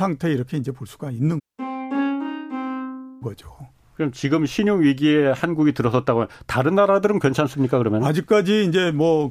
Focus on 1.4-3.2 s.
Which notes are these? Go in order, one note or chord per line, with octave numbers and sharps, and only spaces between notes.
C4
C#4
D#4
C4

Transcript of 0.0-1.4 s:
상태 이렇게 이제 볼 수가 있는